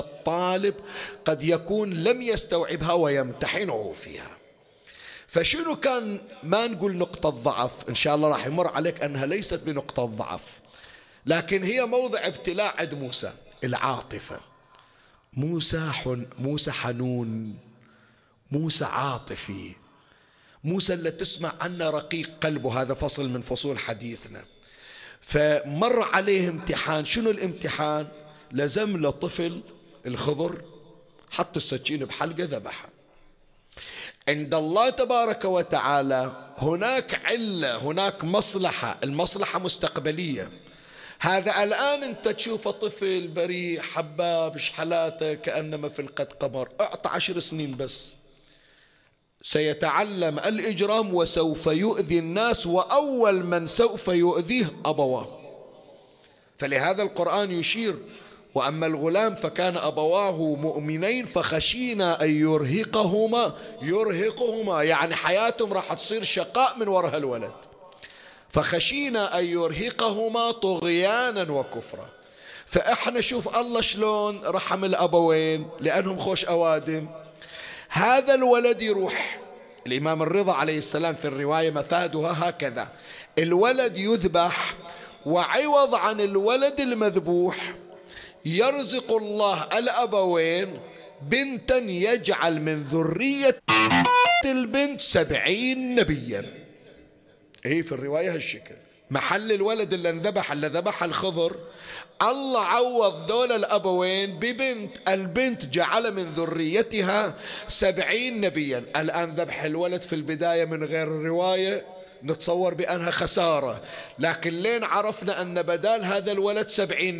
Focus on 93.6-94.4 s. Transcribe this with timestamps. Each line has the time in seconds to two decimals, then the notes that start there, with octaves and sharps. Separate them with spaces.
93.69 A2
93.90 F2
94.05 B4
94.26 F5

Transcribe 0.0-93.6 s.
الطالب قد يكون لم يستوعبها ويمتحنه فيها. فشنو كان ما نقول نقطة ضعف؟ إن شاء الله راح يمر عليك أنها ليست بنقطة ضعف. لكن هي موضع ابتلاء عند موسى العاطفة. موسى حن موسى حنون موسى عاطفي. موسى اللي تسمع عنه رقيق قلبه هذا فصل من فصول حديثنا. فمر عليه امتحان. شنو الامتحان؟ لزم له طفل الخضر حط السكين بحلقة ذبحه. عند الله تبارك وتعالى هناك علة هناك مصلحة المصلحة مستقبلية. هذا الآن أنت تشوفه طفل بريء حباب شحلاته كأنما في القد قمر. أعطى عشر سنين بس. سيتعلم الإجرام وسوف يؤذي الناس وأول من سوف يؤذيه أبواه. فلهذا القرآن يشير وأما الغلام فكان أبواه مؤمنين فخشينا أن يرهقهما يرهقهما. يعني حياتهم راح تصير شقاء من وراء الولد. فخشينا أن يرهقهما طغيانا وكفرا. فإحنا شوف الله شلون رحم الأبوين لأنهم خوش أوادم. هذا الولد يروح الإمام الرضا عليه السلام في الرواية مفادها هكذا. الولد يذبح وعوض عن الولد المذبوح يرزق الله الأبوين بنتا يجعل من ذرية